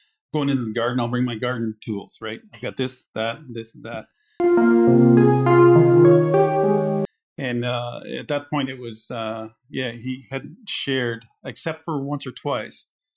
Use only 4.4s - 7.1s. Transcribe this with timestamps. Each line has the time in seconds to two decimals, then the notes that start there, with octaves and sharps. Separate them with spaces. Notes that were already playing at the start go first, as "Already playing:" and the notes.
Already playing: F4
4.57 A#3
4.87 C3
5.17 G#4
5.46 F4
5.76 D#3
6.05 C#5
6.34 G4
6.63 G#3